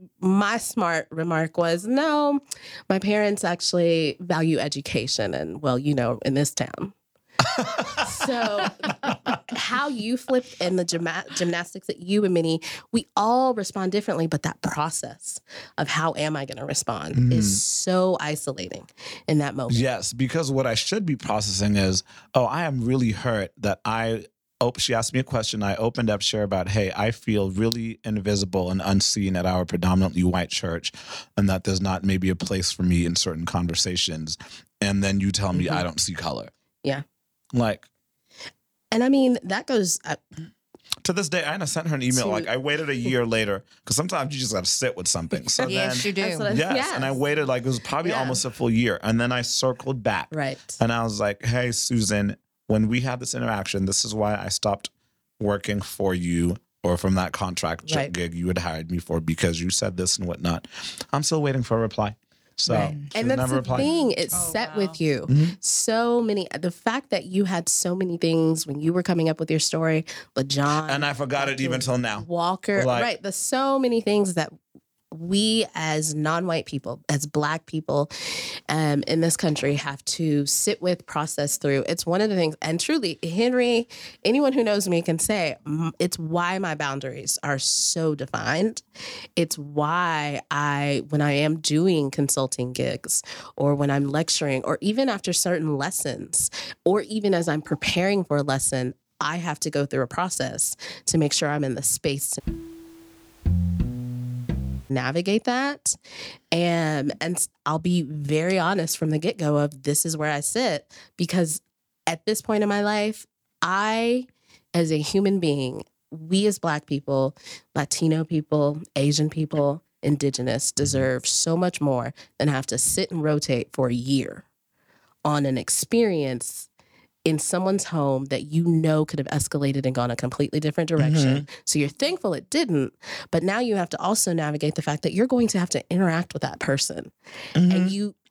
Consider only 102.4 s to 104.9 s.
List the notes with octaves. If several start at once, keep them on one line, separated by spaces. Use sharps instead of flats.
E4
F2
B2
C2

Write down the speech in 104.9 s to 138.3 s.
navigate that. Um, and and I'll be very honest from the get-go of this is where I sit because at this point in my life, I as a human being, we as black people, Latino people, Asian people, indigenous mm-hmm. deserve so much more than have to sit and rotate for a year on an experience in someone's home that you know could have escalated and gone a completely different direction. So you're thankful it didn't, but now you have to also navigate the fact that you're going to have to interact with that person. Mhm. And you